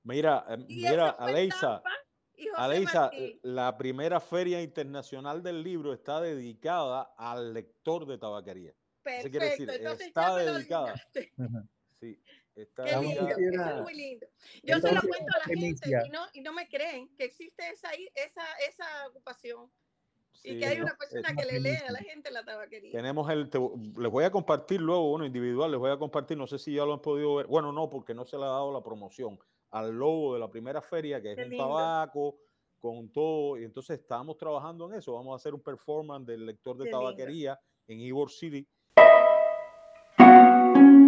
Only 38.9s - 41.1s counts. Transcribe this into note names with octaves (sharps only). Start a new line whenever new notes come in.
D#5 E5 B5
B3 F#4 C#5 F5 F#5
C#4